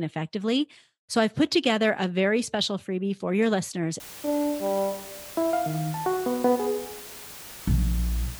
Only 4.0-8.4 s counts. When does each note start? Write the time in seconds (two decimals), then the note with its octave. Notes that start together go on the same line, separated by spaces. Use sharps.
4.24 D4
4.61 G3
5.37 E4
5.53 F5
5.66 D#3
5.94 A5
6.06 F#4
6.26 B3
6.44 B3
6.59 G#4
7.67 A#1 F3